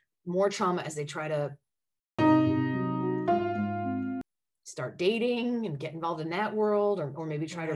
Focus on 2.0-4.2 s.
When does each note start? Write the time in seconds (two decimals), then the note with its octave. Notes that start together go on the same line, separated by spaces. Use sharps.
2.19 C3 D#4
2.46 C3
2.73 F#3
3.00 F#4
3.28 G#2 F4
3.55 G#2
3.83 C4